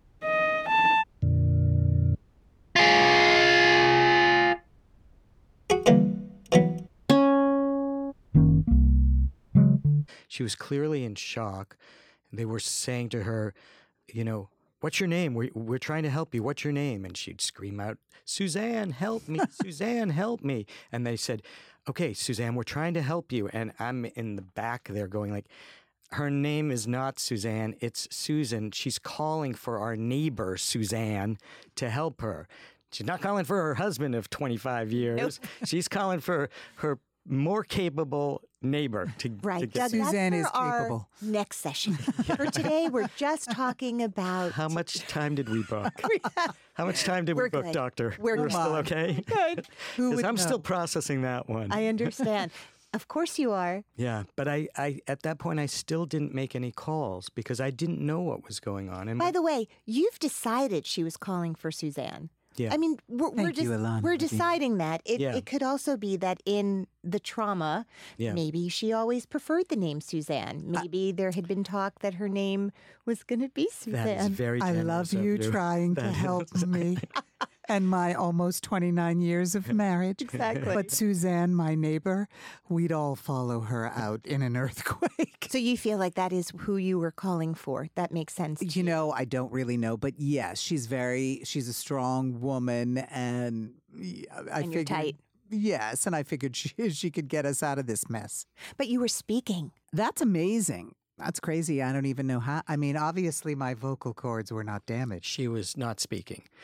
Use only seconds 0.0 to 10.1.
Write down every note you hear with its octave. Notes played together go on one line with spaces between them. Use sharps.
D#5
A5
F2 A#2 D3
F4 G#4
F#4 G#4
D3 E3 G3 A#3
E3 F#3 B3
C#4
F#1 D#3 A#3 C#4
C2 A#3
C#3 E3 F#3 G#3
D3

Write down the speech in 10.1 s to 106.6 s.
She was clearly in shock. They were saying to her, you know, what's your name? We're, we're trying to help you. What's your name? And she'd scream out, Suzanne, help me. Suzanne, help me. And they said, okay, Suzanne, we're trying to help you. And I'm in the back there going like, her name is not Suzanne, it's Susan. She's calling for our neighbor, Suzanne, to help her. She's not calling for her husband of 25 years. She's calling for her more capable neighbor to, to Right, get Doug, Suzanne that's is our capable. Next session. For today, we're just talking about How much time did we book? How much time did we We're book, good. Doctor? We're We're still okay? Good. Who Because I'm know? still processing that one. I understand. Of course you are. yeah, but I, I, at that point, I still didn't make any calls because I didn't know what was going on. And By the way, you've decided she was calling for Suzanne. Yeah. I mean, we're, we're Thank just you, Ilana, we're deciding that. It, Yeah. it could also be that in the trauma, Yeah. maybe she always preferred the name Suzanne. Maybe there had been talk that her name was going to be that is Suzanne. very. I love of you trying to help me and my almost 29 years of marriage. Exactly. But Suzanne, my neighbor, we'd all follow her out in an earthquake. so you feel like that is who you were calling for. That makes sense. You know, I don't really know, but yes, she's very, she's a strong woman and I And you're figured. tight. Yes, and I figured she, she could get us out of this mess. But you were speaking. That's amazing. That's crazy. I don't even know how. I mean, obviously, my vocal cords were not damaged. She was not speaking.